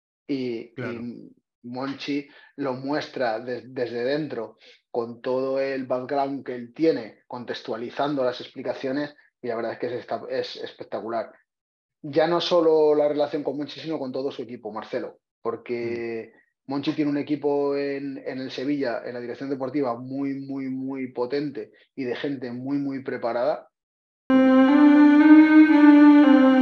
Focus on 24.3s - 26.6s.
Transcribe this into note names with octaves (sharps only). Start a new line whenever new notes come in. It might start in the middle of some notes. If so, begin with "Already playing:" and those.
Already playing: C4
D4
D#4
D4
C4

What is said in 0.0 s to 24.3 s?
y Monchi lo muestra desde dentro con todo el background que él tiene, contextualizando las explicaciones, y la verdad es que es, espectacular. Ya no solo la relación con Monchi, sino con todo su equipo, Marcelo, porque mm. Monchi tiene un equipo en, en, el Sevilla, en la dirección deportiva, muy, muy, muy potente y de gente muy, muy preparada